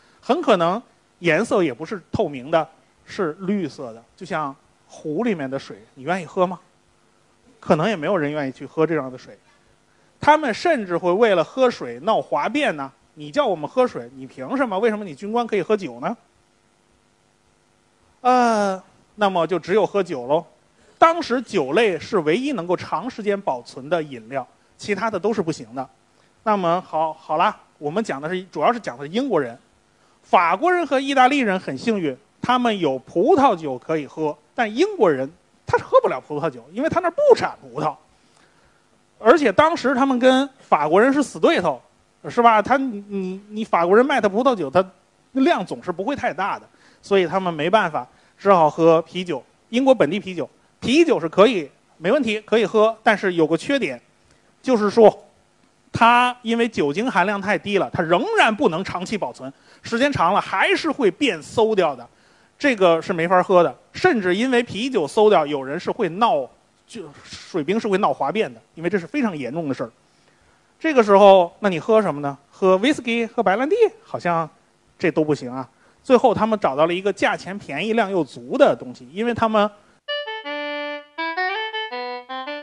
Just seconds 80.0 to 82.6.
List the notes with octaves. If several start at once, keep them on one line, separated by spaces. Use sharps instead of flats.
D5
A4
D4
E4
F#4
G4
A4
A4
B3
C4
D4